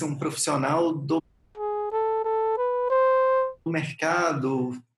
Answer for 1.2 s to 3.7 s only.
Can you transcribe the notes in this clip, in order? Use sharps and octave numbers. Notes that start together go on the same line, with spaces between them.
G#4
A4
A4
B4
C5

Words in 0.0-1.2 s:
um profissional do